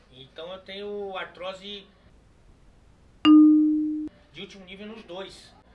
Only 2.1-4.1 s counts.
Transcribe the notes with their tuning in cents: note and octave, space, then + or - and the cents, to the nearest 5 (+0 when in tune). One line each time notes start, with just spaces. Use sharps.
D#4 -30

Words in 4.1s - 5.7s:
de último nível nos dois.